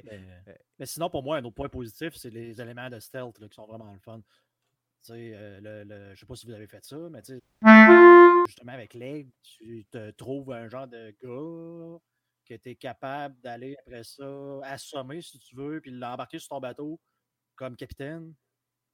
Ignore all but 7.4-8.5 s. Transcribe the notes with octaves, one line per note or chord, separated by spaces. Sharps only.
A3
F4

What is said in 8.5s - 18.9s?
justement, avec l'aigle, tu te trouves un genre de gars que tu es capable d'aller après ça assommer si tu veux, puis l'embarquer sur ton bateau comme capitaine.